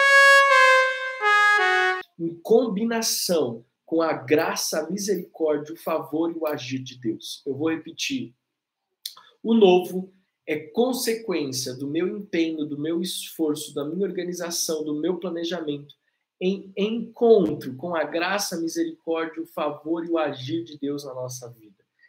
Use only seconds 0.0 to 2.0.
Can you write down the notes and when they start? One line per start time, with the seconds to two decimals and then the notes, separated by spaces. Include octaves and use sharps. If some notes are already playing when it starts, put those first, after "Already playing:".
Already playing: C#5
0.50 C5
1.23 G#4
1.59 F#4